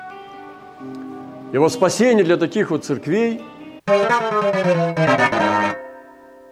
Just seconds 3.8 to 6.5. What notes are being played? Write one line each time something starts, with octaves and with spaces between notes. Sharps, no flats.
G3
A3
A#3
A3
G#3
G3
F#3
F3
E3
D#3
B2
A#2
G#2
G2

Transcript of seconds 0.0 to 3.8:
вот спасение для таких вот церквей